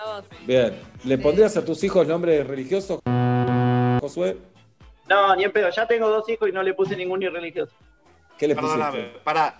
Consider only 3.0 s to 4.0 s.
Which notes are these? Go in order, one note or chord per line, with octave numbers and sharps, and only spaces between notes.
B2
B2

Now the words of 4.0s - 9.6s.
Josué? No, ni en pedo. Ya tengo dos hijos y no le puse ningún ni religioso. ¿Qué le Perdóname, pusiste? pará,